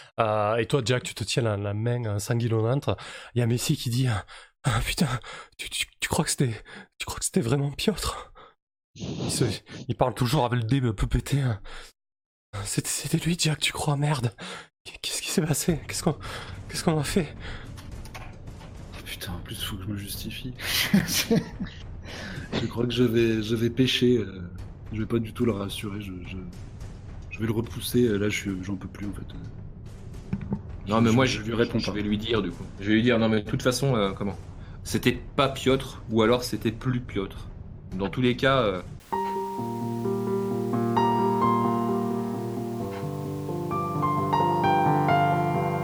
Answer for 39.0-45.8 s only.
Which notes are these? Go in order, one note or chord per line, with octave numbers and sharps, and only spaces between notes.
G3 A#5
G3
A#2
A#2
G3
G3
A#2
A#2
G3 A#5
G3
A#2 C6
A#2
G3
G3
A#2
A#2
G2
D3
G2
F3
G2 D6
D3
C6
G2
A#5
F3
G2 G5
D3
G2 F5
F3
G2